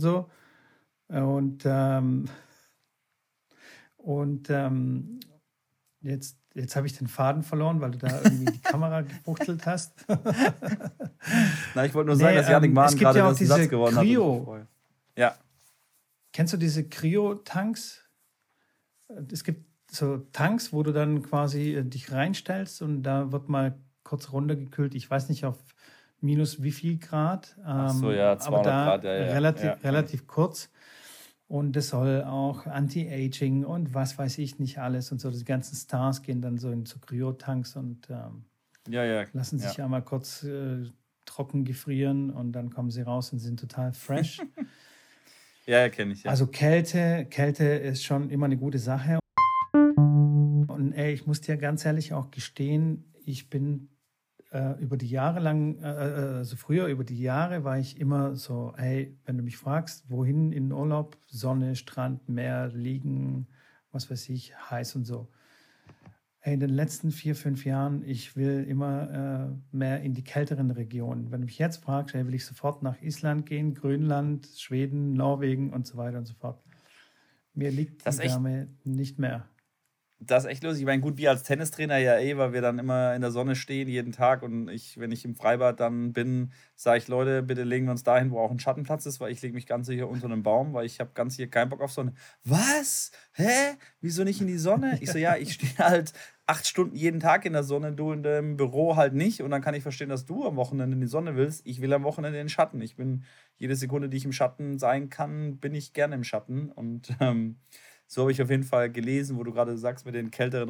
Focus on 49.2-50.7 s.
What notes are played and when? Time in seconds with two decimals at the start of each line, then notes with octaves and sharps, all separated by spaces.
49.38 C6
49.74 D4
49.98 D3